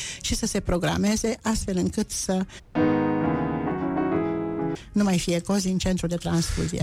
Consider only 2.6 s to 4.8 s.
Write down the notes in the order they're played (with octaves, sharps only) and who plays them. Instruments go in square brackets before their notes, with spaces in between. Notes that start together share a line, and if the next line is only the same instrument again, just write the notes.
[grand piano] G#2 D#3 B3 D#4
D#2 C#3 E3
F#2 D#3 D#4 F#4
C#4 E4
D#4 F#4
G#2 E3 E4 G#4
C#3 E3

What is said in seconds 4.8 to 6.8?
nu mai fie cozi în centru de transfuzie.